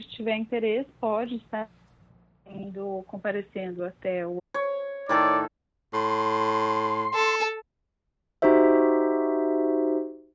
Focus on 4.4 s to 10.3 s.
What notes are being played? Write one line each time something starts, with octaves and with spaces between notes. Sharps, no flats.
C#5
A2 D#3 A4 D5
A2 C6
A4
D#4 F#4 G4 C5 E5